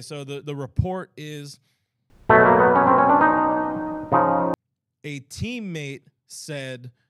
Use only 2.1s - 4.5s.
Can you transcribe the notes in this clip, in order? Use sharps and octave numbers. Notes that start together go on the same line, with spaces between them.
B2 F#3 A3
A#3
B3
C#4
C4
C#4
D4
D#4
C#3 F3 D#4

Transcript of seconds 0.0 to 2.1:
So the the report is